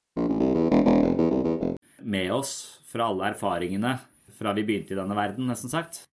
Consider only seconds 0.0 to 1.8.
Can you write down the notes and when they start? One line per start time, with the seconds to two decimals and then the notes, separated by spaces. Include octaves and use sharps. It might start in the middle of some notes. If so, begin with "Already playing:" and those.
0.16 A#1
0.29 A1
0.40 C2
0.54 E2
0.71 E1
0.86 E1
1.03 F1
1.18 E2
1.31 C2
1.44 E2
1.60 F1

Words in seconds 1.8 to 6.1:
med oss fra alle erfaringene fra vi begynte i denne verden, nesten sagt.